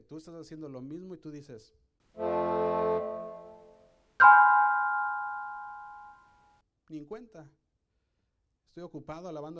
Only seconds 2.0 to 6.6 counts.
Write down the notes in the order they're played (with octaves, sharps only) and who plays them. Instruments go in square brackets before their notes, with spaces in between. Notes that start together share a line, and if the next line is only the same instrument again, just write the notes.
[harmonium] F2 F3 A3
[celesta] G#5 B5 C6 F6 G6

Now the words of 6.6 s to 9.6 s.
ni en cuenta. Estoy ocupado alabando